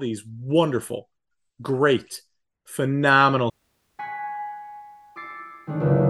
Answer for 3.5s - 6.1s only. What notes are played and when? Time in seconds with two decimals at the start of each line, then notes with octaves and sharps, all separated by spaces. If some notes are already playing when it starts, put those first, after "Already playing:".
3.99 G#5 C#6 F#6 G#6 B6 D#7
5.16 D6 E6 G#6 A6 C7 C#7
5.67 D#3 G#3 A3 C#4 D4
5.80 F#1 C#2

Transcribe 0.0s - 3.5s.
these wonderful, great, phenomenal